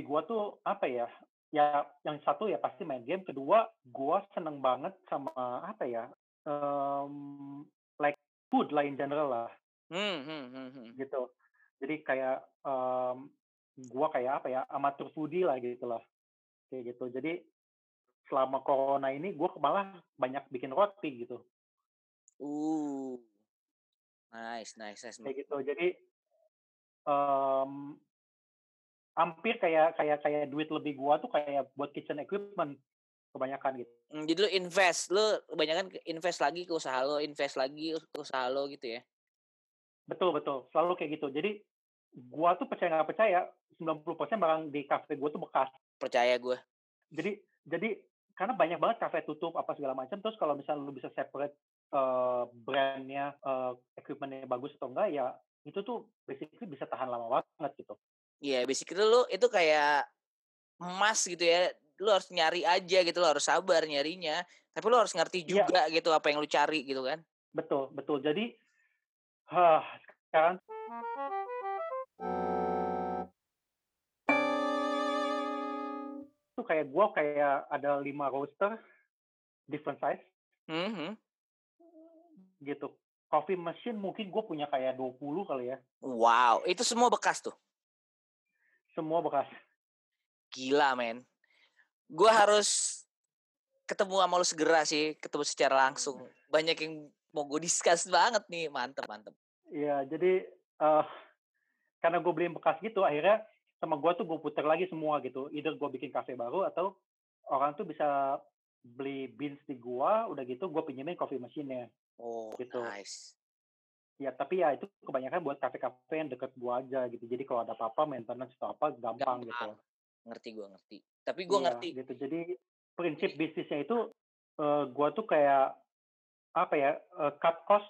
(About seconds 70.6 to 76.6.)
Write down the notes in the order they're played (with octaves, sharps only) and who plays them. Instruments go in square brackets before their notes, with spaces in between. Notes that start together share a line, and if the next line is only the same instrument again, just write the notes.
[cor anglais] A4
A#3
A#4
C#4
G4
B4
G4
E5
C5
[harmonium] F2 F#3 B3 A4 G5
[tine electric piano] C4 D4 C#5 [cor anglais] G#4 [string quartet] D5 [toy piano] G#5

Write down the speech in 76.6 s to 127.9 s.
tuh kayak gue kayak ada lima roaster different size. Mm -hmm. Gitu. Coffee machine mungkin gue punya kayak 20 kali ya. Wow, itu semua bekas tuh? Semua bekas. Gila, men. Gue harus ketemu sama lu segera sih, ketemu secara langsung. Banyak yang mau gue discuss banget nih mantep mantep iya jadi uh, karena gue beli bekas gitu akhirnya sama gue tuh gue puter lagi semua gitu. Either gue bikin kafe baru atau orang tuh bisa beli beans di gua udah gitu gue pinjemin coffee machine-nya. Oh gitu. nice. Ya tapi ya itu kebanyakan buat kafe-kafe yang deket gua aja gitu. Jadi kalau ada apa-apa maintenance atau apa gampang, gampang. gitu ngerti gue ngerti. Tapi gue iya, ngerti. gitu. Jadi prinsip bisnisnya itu uh, gua tuh kayak apa ya uh, cut cost